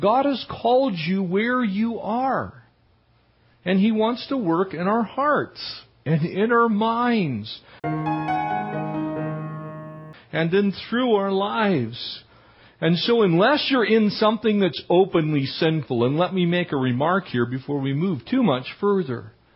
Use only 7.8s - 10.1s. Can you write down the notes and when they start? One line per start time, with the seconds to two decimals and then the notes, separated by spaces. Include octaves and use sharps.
7.84 D#3 F5
8.06 D#4 G#5
8.28 D#4 F#5
8.50 G#3 F#5
8.72 D#3 D#5
8.94 D#4
9.16 D#3